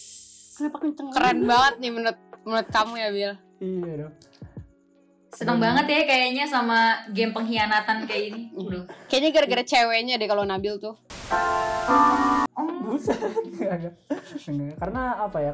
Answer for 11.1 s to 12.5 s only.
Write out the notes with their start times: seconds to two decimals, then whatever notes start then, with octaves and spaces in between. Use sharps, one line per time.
11.30 F4 A4 E5 G5
11.88 B3 C#4 D4 F#4
12.11 F#4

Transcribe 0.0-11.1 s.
kenapa kenceng keren banget nih menurut menurut kamu ya, Bil. Iya dong. Seneng Hmm. banget ya kayaknya sama game pengkhianatan kayak ini. Udah. Kayaknya gara-gara ceweknya deh kalau Nabil tuh.